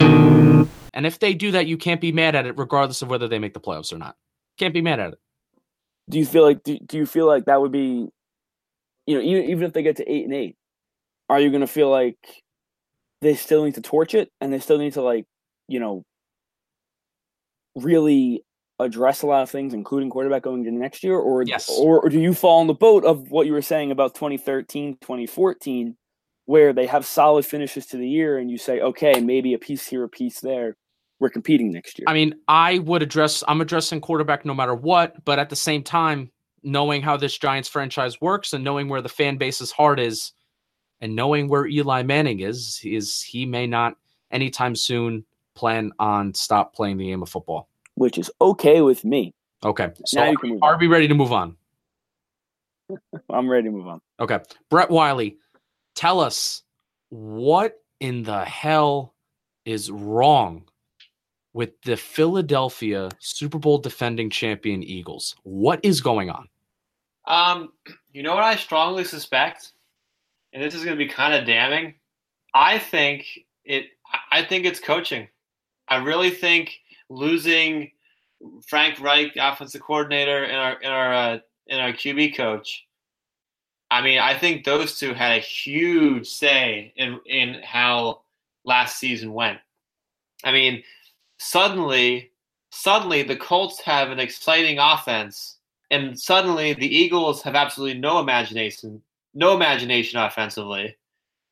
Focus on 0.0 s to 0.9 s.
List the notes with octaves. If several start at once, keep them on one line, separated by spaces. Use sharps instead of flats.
B2 D3 D#3